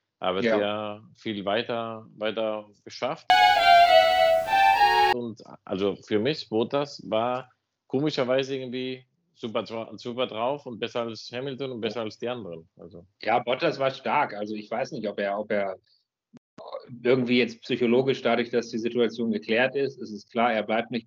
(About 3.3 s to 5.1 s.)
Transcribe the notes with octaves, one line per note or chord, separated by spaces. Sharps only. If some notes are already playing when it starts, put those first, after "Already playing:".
Already playing: F#5 G#5
F5 G5
E5 F#5
G5 A5
F#4 A4 G#5 A#5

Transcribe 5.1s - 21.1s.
Und also für mich, Bottas war komischerweise irgendwie super, super drauf und besser als Hamilton und besser als die anderen. Also. Ja, Bottas war stark. Also ich weiß nicht, ob er, ob er irgendwie jetzt psychologisch dadurch, dass die Situation geklärt ist, es ist klar, er bleibt nicht